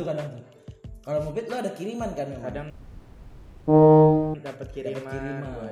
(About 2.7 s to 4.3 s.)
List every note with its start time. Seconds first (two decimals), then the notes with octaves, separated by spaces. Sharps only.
3.68 D#3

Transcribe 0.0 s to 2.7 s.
kadang tuh kalau mobil lo ada kiriman kan memang Kadang